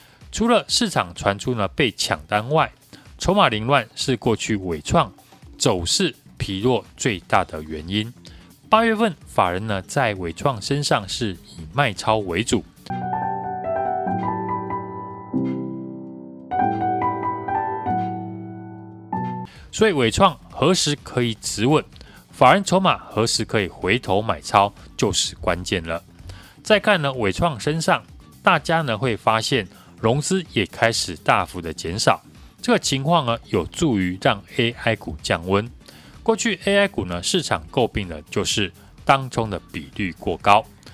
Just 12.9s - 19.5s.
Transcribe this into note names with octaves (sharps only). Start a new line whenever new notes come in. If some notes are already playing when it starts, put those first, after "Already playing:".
Already playing: B2 F#3 G5
F#5
A5
G5
F#5
E5
G5
F#5
A2 F#3 G5
B5
A5
B5
B5
C3 E3 G3
F#5
A2 G3 G5
F#5
B5
B5
G5
A5
A2 F#3 F#5
B2 F#3 A5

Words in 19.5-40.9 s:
所以伟创何时可以止稳，法人筹码何时可以回头买超就是关键了。再看呢伟创身上，大家呢会发现融资也开始大幅的减少，这个情况呢有助于让 AI 股降温。过去 AI 股呢，市场诟病的就是 当中的比率过高，